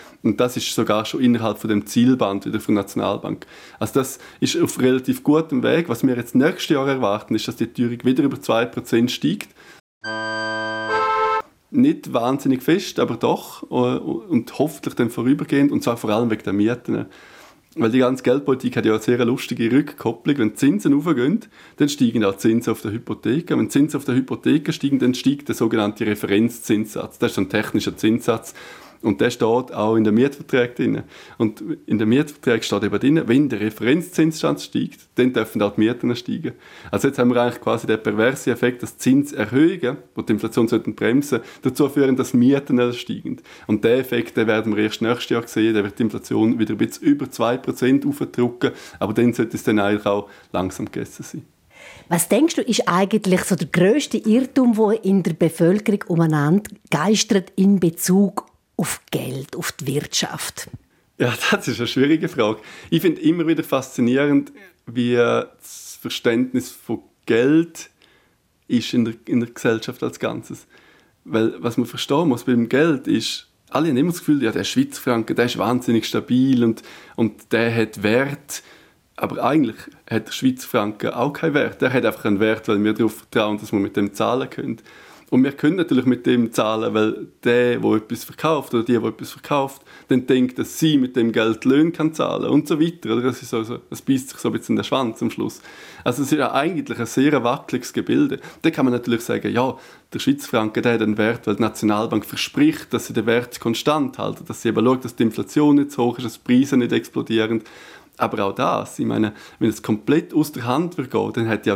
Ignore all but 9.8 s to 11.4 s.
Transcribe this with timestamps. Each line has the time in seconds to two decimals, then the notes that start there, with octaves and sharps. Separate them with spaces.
10.04 A2 G6
10.88 A4 C5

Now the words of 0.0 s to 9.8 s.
Und das ist sogar schon innerhalb von dem Zielband wieder von der Nationalbank. Also das ist auf relativ gutem Weg. Was wir jetzt nächstes Jahr erwarten, ist, dass die Teuerung wieder über 2% steigt.